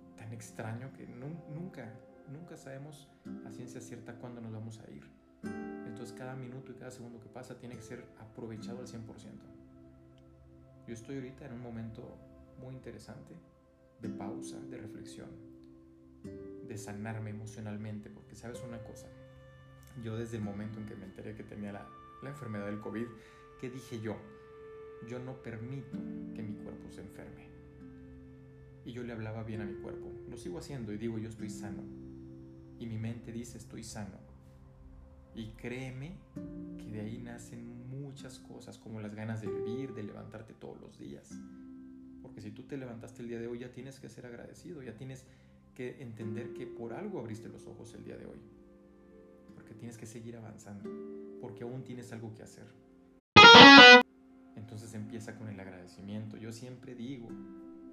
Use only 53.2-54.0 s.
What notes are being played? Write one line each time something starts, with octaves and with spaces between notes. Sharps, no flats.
G#4
A#4
B3
C#4
B3